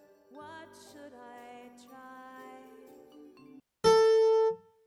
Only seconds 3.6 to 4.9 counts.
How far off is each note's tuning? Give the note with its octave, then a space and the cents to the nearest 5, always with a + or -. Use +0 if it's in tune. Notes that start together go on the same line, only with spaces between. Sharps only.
A4 +15